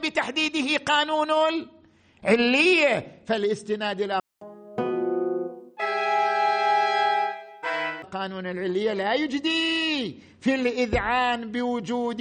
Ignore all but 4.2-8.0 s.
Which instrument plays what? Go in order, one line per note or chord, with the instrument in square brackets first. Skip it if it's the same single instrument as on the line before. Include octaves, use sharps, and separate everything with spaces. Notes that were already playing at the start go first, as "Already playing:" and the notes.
[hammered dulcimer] G#3
[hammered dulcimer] F3 C#6 [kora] B3 [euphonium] F#4
[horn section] G3 G#4 E5 G5 G#5
D#3 E4 B4